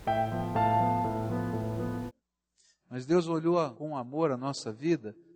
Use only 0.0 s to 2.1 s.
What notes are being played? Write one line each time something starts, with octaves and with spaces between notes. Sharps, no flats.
A2 E5 G5
F3 B3
A2 F5 A5
F3 B3
A2
F3 B3
A2
F3 B3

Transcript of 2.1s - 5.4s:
Mas Deus olhou com amor a nossa vida